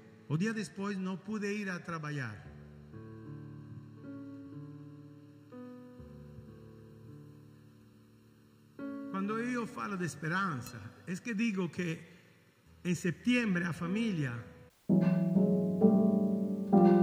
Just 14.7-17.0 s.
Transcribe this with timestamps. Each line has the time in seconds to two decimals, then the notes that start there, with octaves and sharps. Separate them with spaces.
14.89 E3 F#3
15.35 F#3 G#3
15.81 G3 A3
16.73 F3 G3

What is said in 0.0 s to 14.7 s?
O día después no pude ir a trabajar. Cuando yo falo de esperanza, es que digo que en septiembre la familia